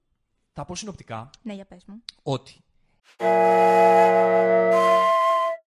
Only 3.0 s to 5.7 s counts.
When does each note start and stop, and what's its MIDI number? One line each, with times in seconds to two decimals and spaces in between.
3.21 5.04 46
3.21 5.04 54
3.21 5.53 76
3.21 4.41 80
4.73 5.46 84